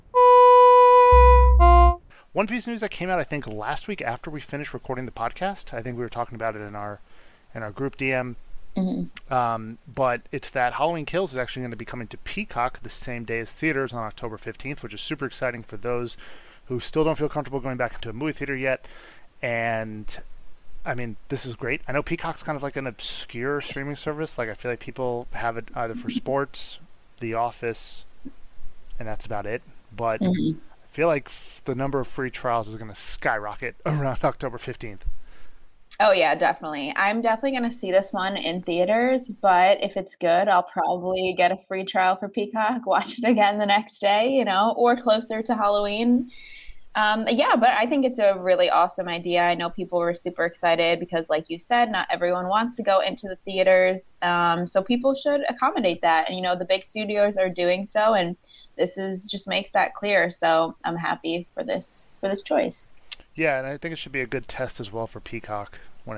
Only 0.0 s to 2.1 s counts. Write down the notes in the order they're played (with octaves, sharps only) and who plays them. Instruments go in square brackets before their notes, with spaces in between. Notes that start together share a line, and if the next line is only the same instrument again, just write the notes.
[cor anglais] B4
[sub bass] B1
[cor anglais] F4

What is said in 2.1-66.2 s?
One piece of news that came out, I think, last week after we finished recording the podcast. I think we were talking about it in our in our group DM. Mm-hmm. Um, but it's that Halloween Kills is actually going to be coming to Peacock the same day as theaters on October 15th, which is super exciting for those who still don't feel comfortable going back into a movie theater yet. And I mean, this is great. I know Peacock's kind of like an obscure streaming service. Like, I feel like people have it either for mm-hmm. sports, The Office, and that's about it. But mm-hmm. I feel like f- the number of free trials is going to skyrocket around October 15th. Oh yeah, definitely. I'm definitely going to see this one in theaters, but if it's good, I'll probably get a free trial for Peacock, watch it again the next day, you know, or closer to Halloween. Um, yeah, but I think it's a really awesome idea. I know people were super excited because, like you said, not everyone wants to go into the theaters. Um, so people should accommodate that. And, you know, the big studios are doing so, and this is just makes that clear. So I'm happy for this for this choice. Yeah, and I think it should be a good test as well for Peacock when